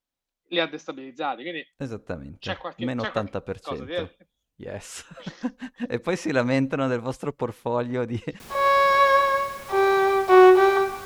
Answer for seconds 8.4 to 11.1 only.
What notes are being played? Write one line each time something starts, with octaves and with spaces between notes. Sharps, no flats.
C#5
G4
F#4
G4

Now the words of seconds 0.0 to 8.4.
li ha destabilizzati. Quindi Esattamente, qualche, meno c'è qualche cosa 80%. Yes. E poi si lamentano del vostro portfolio di,